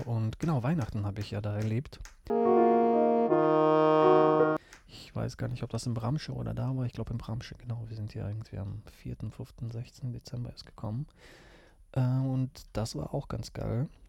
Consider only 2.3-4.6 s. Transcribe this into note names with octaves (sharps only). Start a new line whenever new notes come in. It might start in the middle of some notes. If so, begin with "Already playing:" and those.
Already playing: A#3 G#4 A#4
F#4
F4
D#4
D#3 F4
F#4
A#4